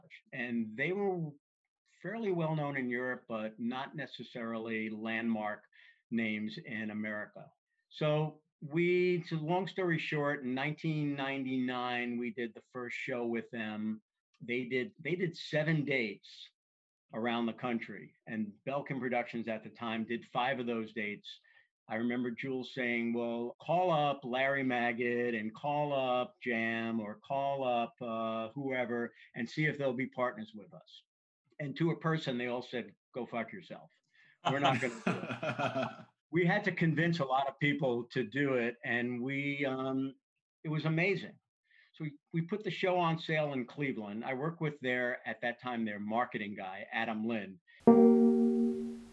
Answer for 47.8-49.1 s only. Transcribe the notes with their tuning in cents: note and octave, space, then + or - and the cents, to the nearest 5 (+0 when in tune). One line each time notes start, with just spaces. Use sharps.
A#3 +0 G4 -35